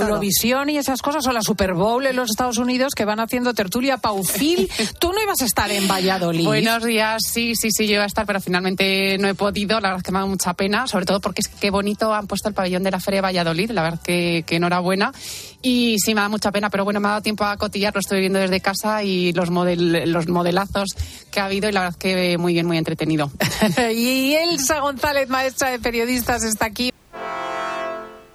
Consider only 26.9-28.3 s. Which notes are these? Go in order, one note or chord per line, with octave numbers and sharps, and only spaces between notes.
C3 F3 A3 E4